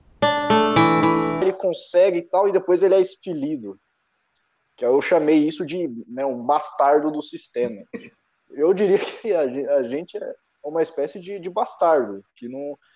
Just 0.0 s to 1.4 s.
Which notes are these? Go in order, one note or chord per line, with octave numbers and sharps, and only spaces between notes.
D4
A3
E3
E3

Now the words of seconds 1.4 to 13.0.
ele consegue e tal, e depois ele é expelido que eu chamei isso de né, um bastardo do sistema. Eu diria que a, gente é uma espécie de, de bastardo, que não,